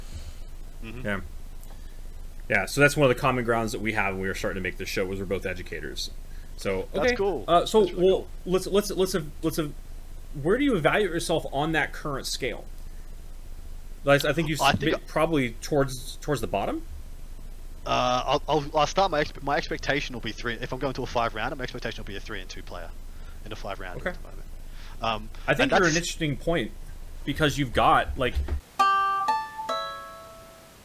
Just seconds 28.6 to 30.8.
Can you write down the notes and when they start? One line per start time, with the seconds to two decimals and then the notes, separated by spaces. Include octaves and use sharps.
28.79 G4
29.28 A5
29.69 C#5 E5